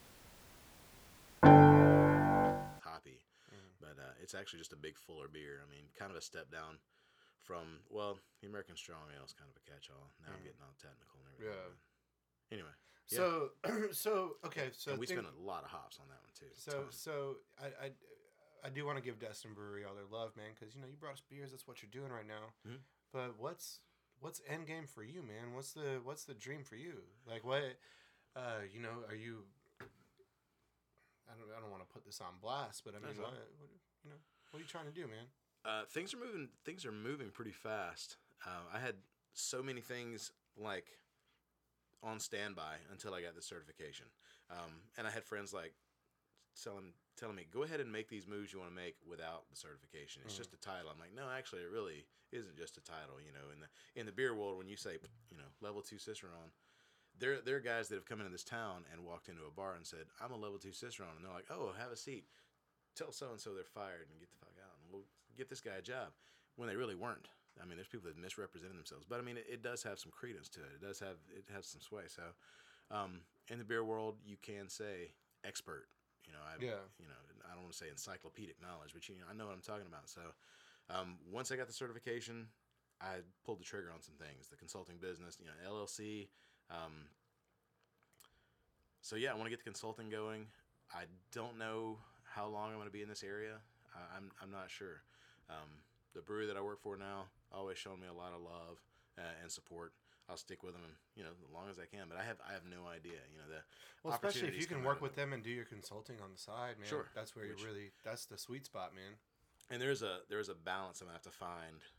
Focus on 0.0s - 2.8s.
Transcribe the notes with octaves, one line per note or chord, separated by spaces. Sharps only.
G1 D3 G5